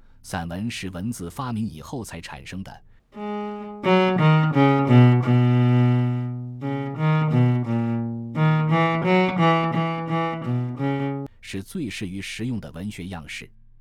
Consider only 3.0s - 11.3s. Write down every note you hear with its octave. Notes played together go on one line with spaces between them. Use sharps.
G#3
F#3
D#3
C#3
B2
B2
C#3
D#3
B2
A#2
D#3
E3
F#3
E3
E3
E3
B2
C#3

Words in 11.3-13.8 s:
是最适于实用的文学样式。